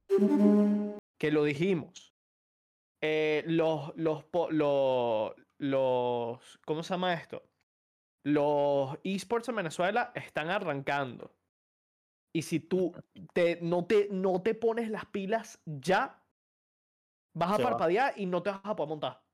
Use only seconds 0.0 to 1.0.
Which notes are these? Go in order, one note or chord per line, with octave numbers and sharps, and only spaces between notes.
G4
G#3
D4
G#3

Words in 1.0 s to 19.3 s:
que lo dijimos. Eh, los, los, po- lo- los, ¿cómo se llama esto? Los esports en Venezuela están arrancando. Y si tú te, no, te, no te pones las pilas ya, vas a Se va. parpadear y no te vas a poder montar.